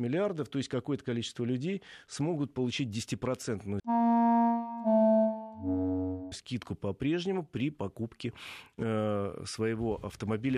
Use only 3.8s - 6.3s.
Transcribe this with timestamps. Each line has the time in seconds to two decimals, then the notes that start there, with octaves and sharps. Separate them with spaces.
3.87 A#3
4.82 A3
5.56 F#2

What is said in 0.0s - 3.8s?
миллиардов. То есть какое-то количество людей смогут получить 10%